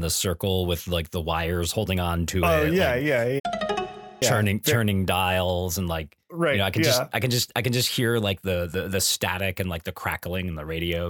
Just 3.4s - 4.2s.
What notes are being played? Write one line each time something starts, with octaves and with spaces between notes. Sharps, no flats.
F5
E5
D#5
G#4
F#4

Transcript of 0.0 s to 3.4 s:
the circle with like the wires holding on to it. Oh it. yeah, like, yeah, yeah.